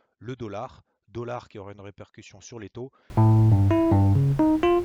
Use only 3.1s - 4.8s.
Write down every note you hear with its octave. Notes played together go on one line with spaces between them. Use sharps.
A2
G2
E4
G2
C#3
D#4
F4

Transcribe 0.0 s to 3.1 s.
le dollar, dollar qui aura une répercussion sur les taux